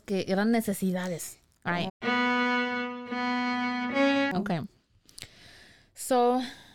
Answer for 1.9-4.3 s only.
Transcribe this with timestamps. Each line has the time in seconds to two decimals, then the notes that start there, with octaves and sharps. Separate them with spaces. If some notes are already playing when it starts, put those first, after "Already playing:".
2.03 B3
3.09 B3
3.93 C#4